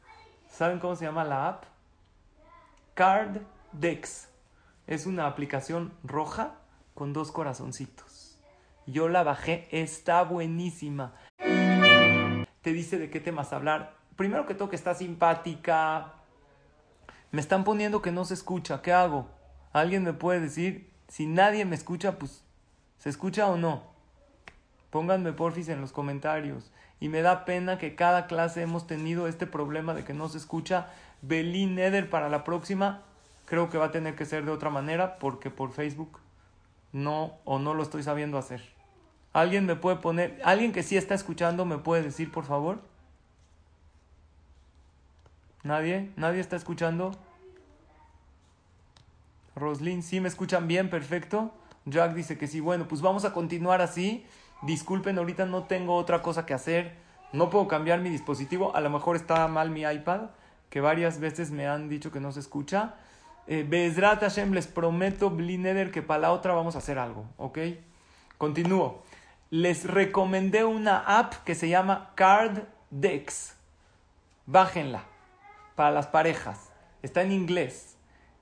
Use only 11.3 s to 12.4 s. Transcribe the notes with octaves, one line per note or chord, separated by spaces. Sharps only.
F#3 B3 D#4 F#4 D5
G#2 F3 B3 D5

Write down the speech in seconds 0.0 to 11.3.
¿Saben cómo se llama la app? Card Dex. Es una aplicación roja con dos corazoncitos. Yo la bajé, está buenísima.